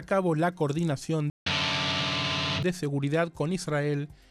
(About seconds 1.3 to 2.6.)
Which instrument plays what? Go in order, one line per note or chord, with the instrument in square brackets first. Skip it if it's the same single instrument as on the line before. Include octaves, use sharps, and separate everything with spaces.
[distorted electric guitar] F#2 D3